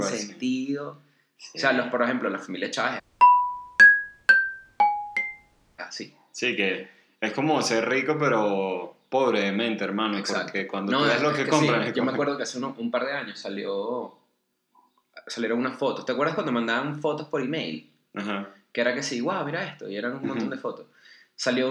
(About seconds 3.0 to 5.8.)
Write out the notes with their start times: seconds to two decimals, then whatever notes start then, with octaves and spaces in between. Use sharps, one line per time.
3.21 B5
3.80 G#6
4.29 G6
4.80 G#5
5.17 C7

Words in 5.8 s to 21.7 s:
es así. Sí, que es como ser rico, pero pobre de mente, hermano. Exacto. Porque cuando No, tú ves lo que que compran, sí, yo me acuerdo que hace uno- un par de años salió salieron unas fotos. ¿Te acuerdas cuando mandaban fotos por email? Ajá, Que era que sí, wow, mira esto, y eran un montón de fotos. Salió